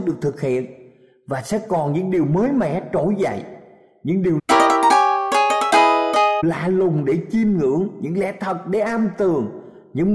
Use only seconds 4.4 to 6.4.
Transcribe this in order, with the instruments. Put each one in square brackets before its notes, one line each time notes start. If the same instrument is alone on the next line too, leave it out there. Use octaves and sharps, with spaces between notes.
[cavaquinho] E4 G4 A#4 C#5 E5
D#5
E5
A#5
G4 C#5 G#5
G#4 C#5
D#5
E5
E4 G#4 B4 D#5 G5
G#4 D#5